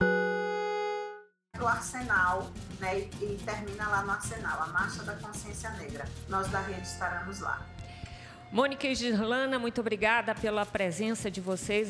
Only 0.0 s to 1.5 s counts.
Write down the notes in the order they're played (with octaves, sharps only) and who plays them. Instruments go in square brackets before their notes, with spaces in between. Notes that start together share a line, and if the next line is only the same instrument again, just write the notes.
[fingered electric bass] F#3 [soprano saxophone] G#4 [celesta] B4 [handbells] F#6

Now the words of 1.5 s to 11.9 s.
para o Arsenal, né, e, e termina lá no Arsenal, a Marcha da Consciência Negra. Nós da rede estaremos lá. Mônica e Girlana, muito obrigada pela presença de vocês